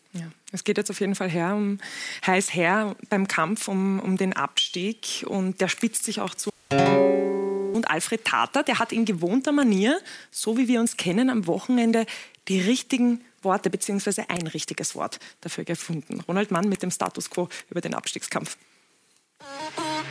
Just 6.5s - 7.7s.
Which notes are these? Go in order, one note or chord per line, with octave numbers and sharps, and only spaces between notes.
C#3
F#3
G3